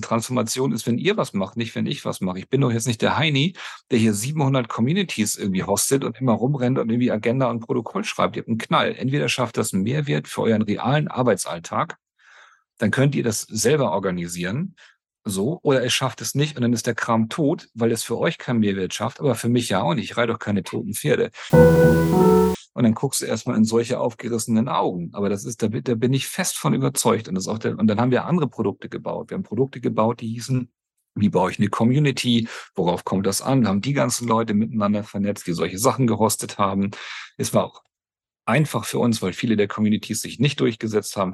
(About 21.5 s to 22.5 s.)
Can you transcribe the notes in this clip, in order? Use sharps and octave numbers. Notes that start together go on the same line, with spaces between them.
E2 B4
B4
E2
F#3
A4